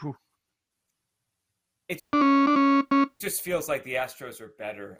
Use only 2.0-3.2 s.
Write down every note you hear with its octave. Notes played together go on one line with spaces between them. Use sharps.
D4
C#4
D4
C#4
C#4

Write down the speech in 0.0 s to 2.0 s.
Whew. It